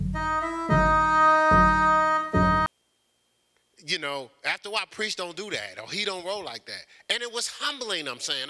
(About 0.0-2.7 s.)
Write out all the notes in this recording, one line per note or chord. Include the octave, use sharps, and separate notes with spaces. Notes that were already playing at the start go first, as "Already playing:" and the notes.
Already playing: G#1 F#2 D3 F#3
D#4 D#5
E4 E5
G#1 F#2 D3 F#3 A3 D#4 D#5
G#1 F#2 D3 F#3 A3
G#1 F#2 D3 F#3 A3 D#4 D#5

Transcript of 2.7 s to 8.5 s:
You know, after a while, priests don't do that, or he don't roll like that. And it was humbling, I'm saying.